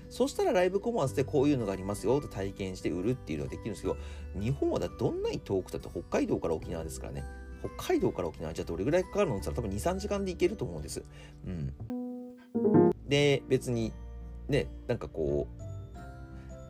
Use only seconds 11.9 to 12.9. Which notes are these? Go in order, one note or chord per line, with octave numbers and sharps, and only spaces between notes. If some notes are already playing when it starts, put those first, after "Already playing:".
Already playing: B3
A#3
G#3
F3